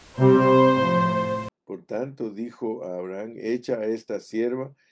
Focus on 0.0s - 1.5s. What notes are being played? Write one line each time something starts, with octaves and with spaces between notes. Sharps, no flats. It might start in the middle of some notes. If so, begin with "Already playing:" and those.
C3 G3 C5
A2 F3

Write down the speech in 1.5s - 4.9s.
por tanto dijo Abraham, echa a esta sierva